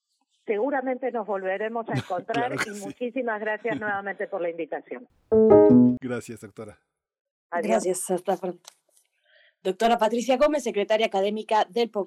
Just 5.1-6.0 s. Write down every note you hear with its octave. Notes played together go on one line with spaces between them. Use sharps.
A3
D#4 G#4
B2